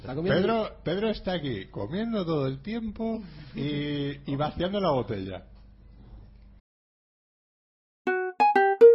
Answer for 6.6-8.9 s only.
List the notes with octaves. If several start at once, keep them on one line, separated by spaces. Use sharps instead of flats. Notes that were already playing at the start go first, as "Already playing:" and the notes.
F#4
G#5
G4
A#4